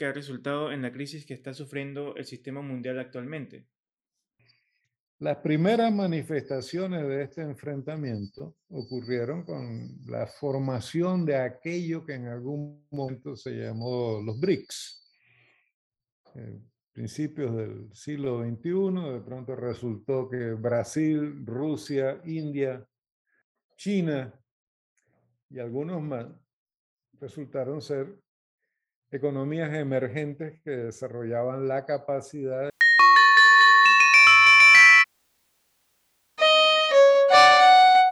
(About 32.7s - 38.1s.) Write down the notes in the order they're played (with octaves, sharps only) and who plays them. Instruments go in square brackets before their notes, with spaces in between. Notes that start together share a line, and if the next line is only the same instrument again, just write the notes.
[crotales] A#6
C#6
A6
A6
A6
E7
D#7
D7
E6
D7
D7
B6
[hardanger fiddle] D#5
C#5
D5 F#5
F#5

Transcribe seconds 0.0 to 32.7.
que ha resultado en la crisis que está sufriendo el sistema mundial actualmente? Las primeras manifestaciones de este enfrentamiento ocurrieron con la formación de aquello que en algún momento se llamó los BRICS. principios del siglo XXI, de pronto resultó que Brasil, Rusia, India, China y algunos más resultaron ser economías emergentes que desarrollaban la capacidad